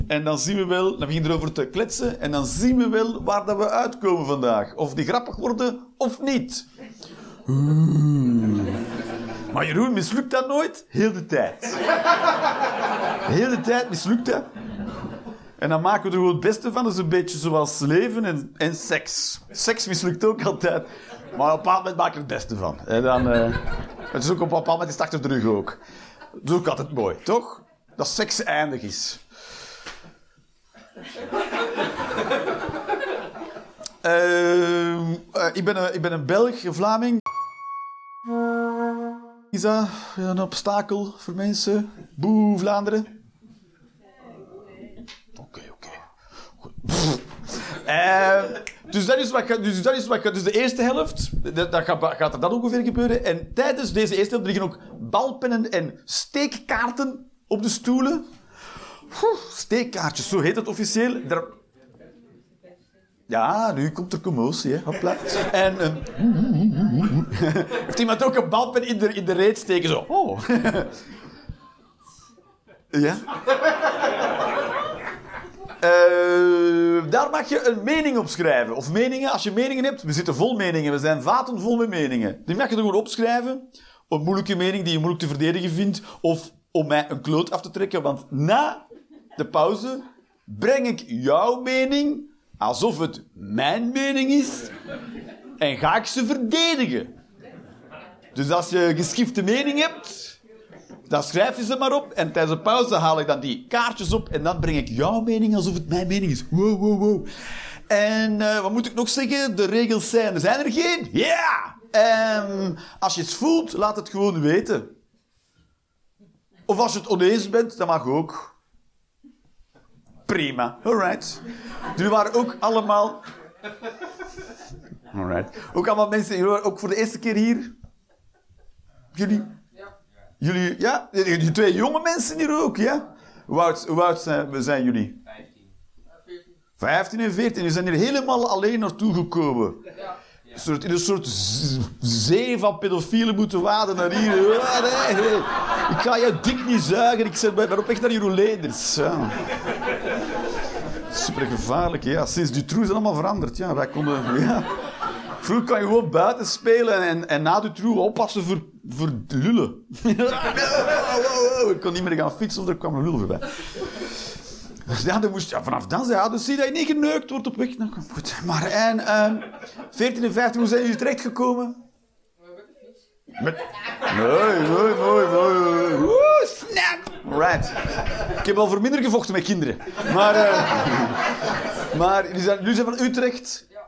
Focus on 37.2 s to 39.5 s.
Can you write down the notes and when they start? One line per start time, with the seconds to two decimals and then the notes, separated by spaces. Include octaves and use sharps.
37.26 C#6
38.24 A#3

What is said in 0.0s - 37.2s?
En dan zien we wel, dan beginnen we erover te kletsen, en dan zien we wel waar dat we uitkomen vandaag. Of die grappig worden, of niet. Oeh. Maar Jeroen, mislukt dat nooit? Heel de tijd. Heel de tijd mislukt dat. En dan maken we er gewoon het beste van. Dat is een beetje zoals leven en, en seks. Seks mislukt ook altijd. Maar op een bepaald moment er het beste van. En dan, eh, het is ook op een bepaald moment is de rug ook. Dat is ook altijd mooi, toch? Dat seks eindig is. Ehm, eh, ik, ben een, ik ben een Belg, een Vlaming.